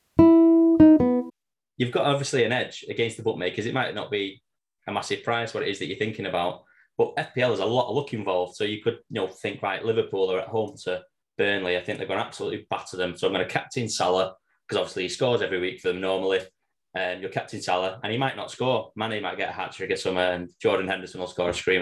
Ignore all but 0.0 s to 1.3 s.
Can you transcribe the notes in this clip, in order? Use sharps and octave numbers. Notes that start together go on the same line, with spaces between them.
E4
D#4
B3